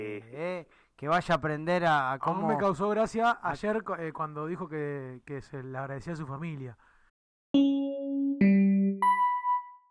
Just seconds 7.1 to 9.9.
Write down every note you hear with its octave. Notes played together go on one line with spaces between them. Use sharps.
C#4
G3
B5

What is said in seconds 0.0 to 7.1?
Sí, eh, que vaya a aprender a, a A mí cómo me causó gracia ayer eh, cuando dijo que, que se le agradecía a su familia.